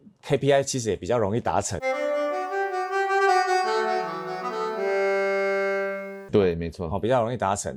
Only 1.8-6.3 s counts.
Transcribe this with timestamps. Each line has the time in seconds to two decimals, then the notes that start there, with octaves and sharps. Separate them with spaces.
1.81 C4
1.93 D4
2.12 D4
2.32 F#4
2.50 G4
2.70 F#4
2.89 G4
3.08 G4
3.20 G4
3.27 F#4
3.47 F#4
3.66 A3
3.86 F#3
4.05 E3
4.24 F#3
4.42 B3
4.50 A3
4.76 G3